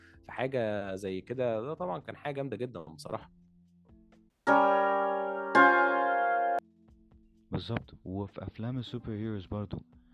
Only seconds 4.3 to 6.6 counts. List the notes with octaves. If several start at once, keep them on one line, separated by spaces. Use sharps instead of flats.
G3 C#4 A#4
C#4 F4 C5 G#5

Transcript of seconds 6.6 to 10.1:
بالظبط وفي أفلام ال superheroes برضو